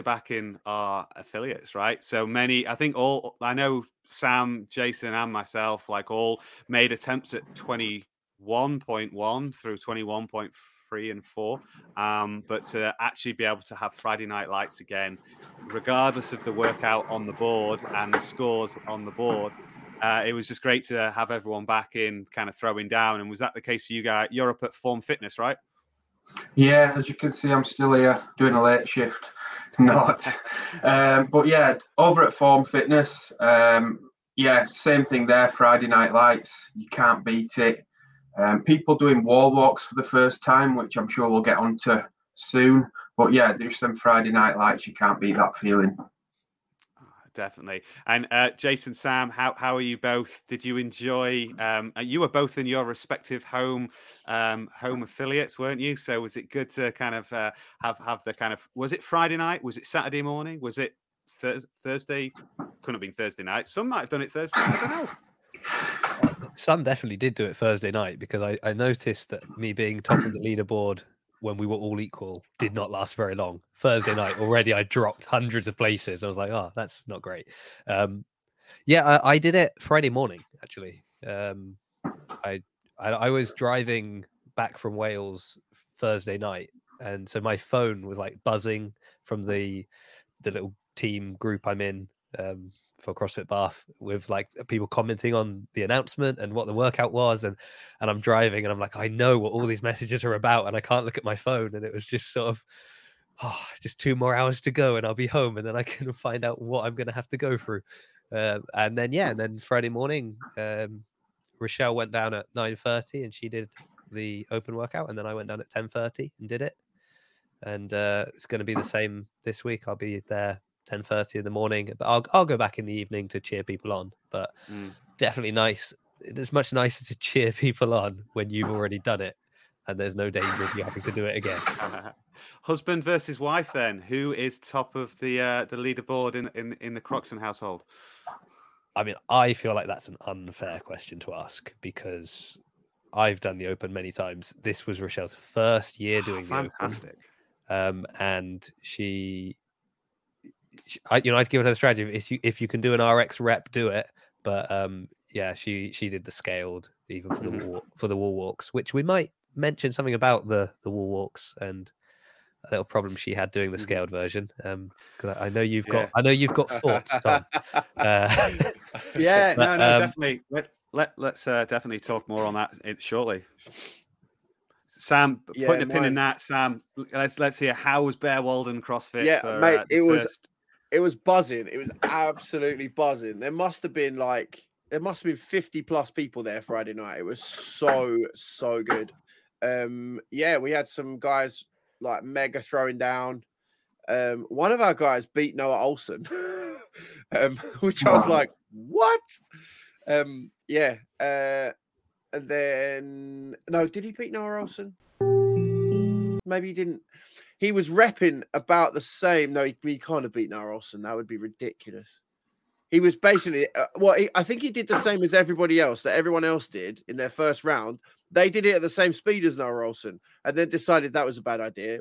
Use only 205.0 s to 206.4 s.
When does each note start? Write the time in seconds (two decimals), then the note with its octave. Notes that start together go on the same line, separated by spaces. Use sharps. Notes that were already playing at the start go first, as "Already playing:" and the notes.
205.21 A#2 G4
205.56 F3
205.92 G#3